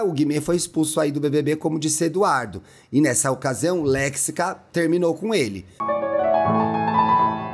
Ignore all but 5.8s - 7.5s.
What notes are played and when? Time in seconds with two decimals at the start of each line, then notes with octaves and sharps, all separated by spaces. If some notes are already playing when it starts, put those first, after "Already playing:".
Already playing: G#5 C#6 D6
5.88 D5
6.02 C#5
6.13 D5
6.19 F#5
6.24 E5
6.34 G#5
6.45 A2 E3 A3 C#6
6.54 G#5
6.60 A5
6.74 G#5
6.87 A5
6.94 B5
6.98 A5
7.09 B5
7.19 B5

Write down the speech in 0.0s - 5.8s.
o Guimê foi expulso aí do BBB, como disse Eduardo. E nessa ocasião, Léxica terminou com ele.